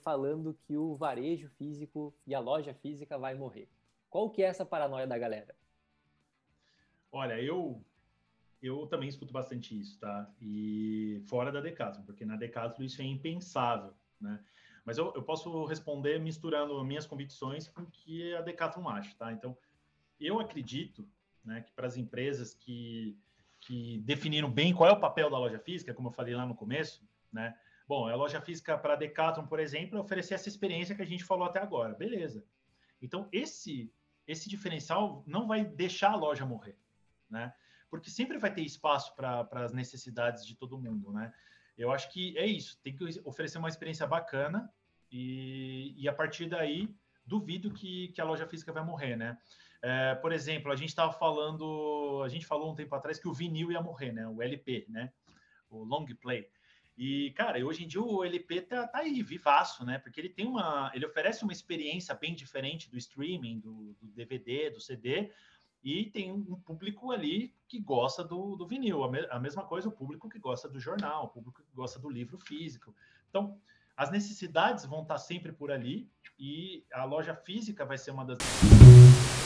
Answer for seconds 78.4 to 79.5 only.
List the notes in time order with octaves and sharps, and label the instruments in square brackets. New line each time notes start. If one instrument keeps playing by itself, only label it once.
[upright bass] G#2
A2
B2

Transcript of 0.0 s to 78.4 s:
falando que o varejo físico e a loja física vai morrer. Qual que é essa paranoia da galera? Olha, eu eu também escuto bastante isso, tá? E fora da Decathlon, porque na Decathlon isso é impensável, né? Mas eu, eu posso responder misturando minhas convicções com o que a Decathlon acha, tá? Então, eu acredito, né, que para as empresas que que definiram bem qual é o papel da loja física, como eu falei lá no começo, né? Bom, a loja física para Decathlon, por exemplo, é oferecer essa experiência que a gente falou até agora, beleza? Então esse esse diferencial não vai deixar a loja morrer, né? Porque sempre vai ter espaço para as necessidades de todo mundo, né? Eu acho que é isso, tem que oferecer uma experiência bacana e, e a partir daí duvido que, que a loja física vai morrer, né? É, por exemplo, a gente estava falando, a gente falou um tempo atrás que o vinil ia morrer, né? O LP, né? O long play. E, cara, hoje em dia o LP tá, tá aí, vivaço, né? Porque ele tem uma. Ele oferece uma experiência bem diferente do streaming, do, do DVD, do CD, e tem um público ali que gosta do, do vinil. A, me, a, mesma coisa, o público que gosta do jornal, o público que gosta do livro físico. Então, as necessidades vão estar sempre por ali e a loja física vai ser uma das